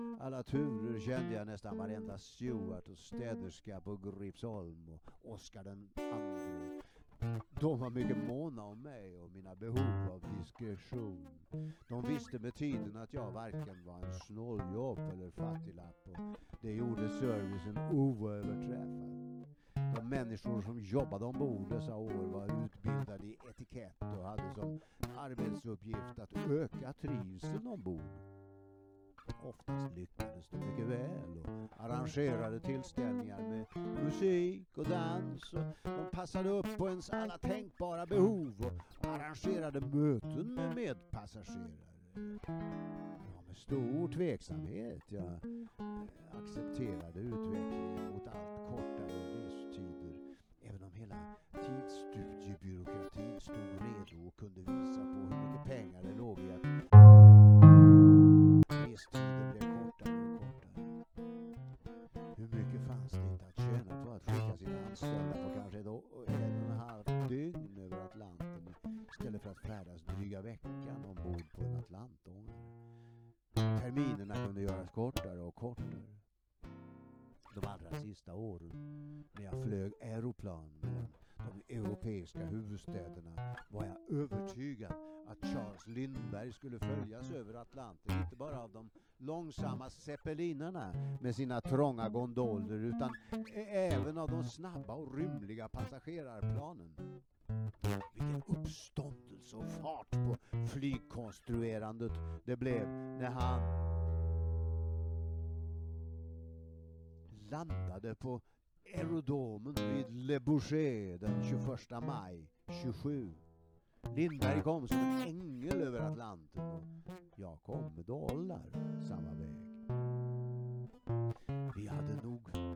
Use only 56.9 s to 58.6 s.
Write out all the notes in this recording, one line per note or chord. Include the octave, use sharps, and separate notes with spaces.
G#2
D#3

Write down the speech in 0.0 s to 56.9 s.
alla turer kände jag nästan varenda steward och städerska på Gripsholm och Oscar den andre. De var mycket måna om mig och mina behov av diskretion. De visste med tiden att jag varken var en snåljåp eller fattiglapp och det gjorde servicen oöverträffad. De människor som jobbade ombord dessa år var utbildade i etikett och hade som arbetsuppgift att öka trivseln ombord. Oftast lyckades de mycket väl och arrangerade tillställningar med musik och dans och de passade upp på ens alla tänkbara behov och arrangerade möten med medpassagerare. Det var med stor tveksamhet jag accepterade utvecklingen mot allt kortare resor hela tidsstudiebyråkratin stod redo och kunde visa på hur mycket pengar det låg i att